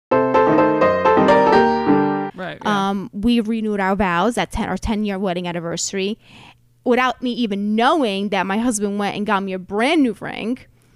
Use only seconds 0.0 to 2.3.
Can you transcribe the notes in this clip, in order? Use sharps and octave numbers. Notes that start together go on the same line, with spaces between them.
C3 A4 C5
A4 C5
D#3 A3 D#4
A4 C5
F#2 C5 D#5
A4 C5
D#3 G3 C4 D#4
A#4 D5
A4
D#2 G4 A#4
D3 G3 D4